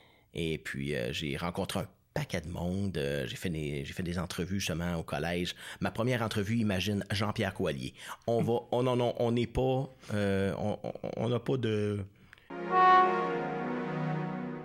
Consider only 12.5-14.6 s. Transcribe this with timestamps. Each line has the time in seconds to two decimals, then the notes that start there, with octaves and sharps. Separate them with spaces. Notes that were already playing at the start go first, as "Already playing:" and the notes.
Already playing: F3 G#3 C#4 F4 A#4
12.72 F#4
13.17 D#3 F#3 B3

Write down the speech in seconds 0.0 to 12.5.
Et puis, euh, j'ai rencontré un paquet de monde. Euh, j'ai fait des j'ai fait des entrevues justement au collège. Ma première entrevue, imagine Jean-Pierre Coallier. On va on non on n'est pas euh, on n'a pas de